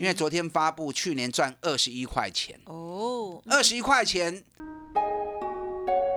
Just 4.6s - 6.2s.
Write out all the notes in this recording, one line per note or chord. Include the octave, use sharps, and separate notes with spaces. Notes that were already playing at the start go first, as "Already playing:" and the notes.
Already playing: D#4
G#4 D#5 G#5
F#4
C#5 F#5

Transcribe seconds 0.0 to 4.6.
因为昨天发布，去年赚二十一块钱。哦，二十一块钱，